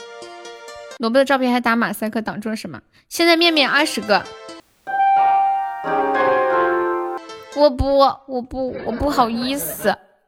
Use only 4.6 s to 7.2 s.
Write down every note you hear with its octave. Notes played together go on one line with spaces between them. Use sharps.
G5
F5 A#5 D6
G#3 C#4 D#4 G4
F#4 G4 C5 G#5
F4 A4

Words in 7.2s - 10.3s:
我不，我不，我不好意思。